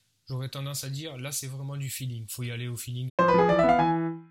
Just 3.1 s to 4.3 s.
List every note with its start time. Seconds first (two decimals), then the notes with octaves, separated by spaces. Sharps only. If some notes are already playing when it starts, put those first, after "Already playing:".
3.19 F3 C5
3.28 B4
3.34 F3 G#4
3.49 E3 D5
3.59 E5
3.63 B3
3.69 F5
3.79 E3 G#5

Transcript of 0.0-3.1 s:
j'aurais tendance à dire là c'est vraiment du feeling. Faut y aller au feeling.